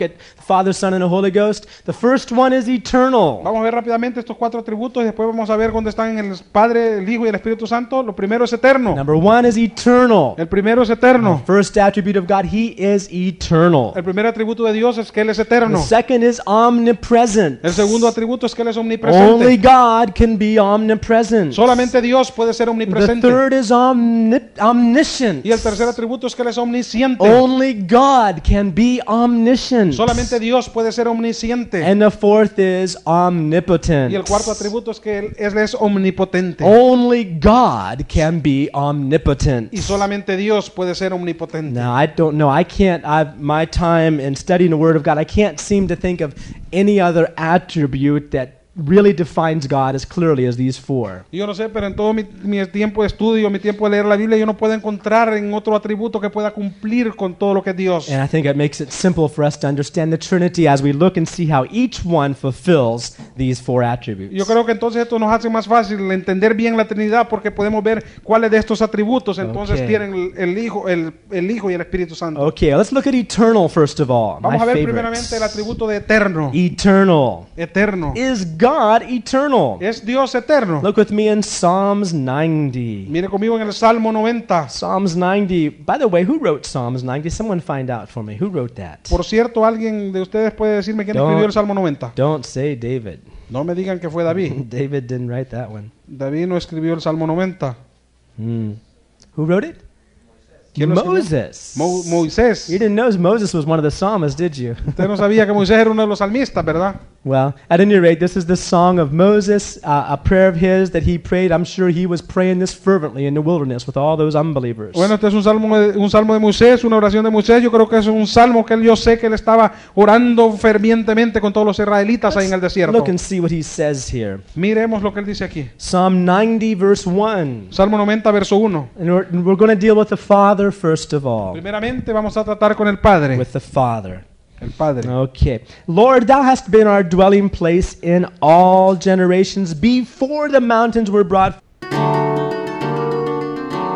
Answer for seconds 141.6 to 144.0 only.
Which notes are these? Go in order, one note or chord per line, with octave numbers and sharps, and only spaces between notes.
F#4
D3 F#3 A3 G4
F#4
D#4
F#4
A4
D3 G3 A#3 G4
F#4
F#4
D4
D4
C4
D#3 F#3 A3 D4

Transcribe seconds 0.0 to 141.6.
at the Father, Son, and the Holy Ghost. The first one is eternal. Vamos a ver rápidamente estos cuatro atributos y después vamos a ver dónde están el Padre, el Hijo y el Espíritu Santo. Lo primero es eterno. Number one is eternal. El primero es eterno. First attribute of God, He is eternal. El primer atributo de Dios es que Él es The eterno. second is omnipresent. El segundo atributo es que Él es Only omnipresente. God can be omnipresent. Solamente Dios puede ser The third is omni- omniscient. Y el tercer atributo es que Él es omnisciente. Only God can be omniscient. Solamente Dios puede ser omnisciente. And the fourth is omnipotent. Y el cuarto atributo es que Él es, es omnipotente. Only God can be omnipotent. Y solamente Dios puede ser omnipotente. Now, I don't know. I can't, I've, my time in studying the Word of God, I can't seem to think of any other attribute that really defines God as clearly as these four. Yo no sé, pero en todo mi, mi tiempo de estudio, mi tiempo de leer la Biblia, yo no puedo encontrar en otro atributo que pueda cumplir con todo lo que es Dios. And I think it makes it simple for us to understand the Trinity as we look and see how each one fulfills these four attributes. Yo creo que entonces esto nos hace más fácil entender bien la Trinidad porque podemos ver cuáles de estos atributos entonces Ok. tienen el, el Hijo, el, el Hijo y el Espíritu Santo. Okay, let's look at eternal first of all. Vamos my a ver favorite. primeramente el atributo de eterno. Eternal. Eterno. Is God eternal? Es Dios eterno. Look with me in Psalms 90. Mire conmigo en el Salmo 90. Psalms 90. By the way, who wrote Psalms 90? Someone find out for me. Who wrote that? Por cierto, alguien de ustedes puede decirme quién No. escribió el Salmo 90. Don't say David. No me digan que fue David. David didn't write that one. David no escribió el Salmo 90. Hmm. Who wrote it? Moses. Mo- Moisés. you didn't know Moses was one of the psalmists, did you? Usted no sabía que Moisés era uno de los salmistas, ¿verdad? Well, at any rate, this is the song of Moses, uh, a prayer of his that he prayed. I'm sure he was praying this fervently in the wilderness with all those unbelievers. Bueno, este es un salmo, de, un salmo de Moisés, una oración de Moisés. Yo creo que es un salmo que él, yo sé que él estaba orando fervientemente con todos los israelitas ahí en el desierto. Look and see what he says here. Miremos lo que él dice aquí. Psalm 90, verse 1. Salmo 90, verso 1. And we're, we're going to deal with the Father first of all. Primeramente vamos a tratar con el Padre. With the Father. El Padre. Okay. Lord, thou hast been our dwelling place in all generations before the mountains were brought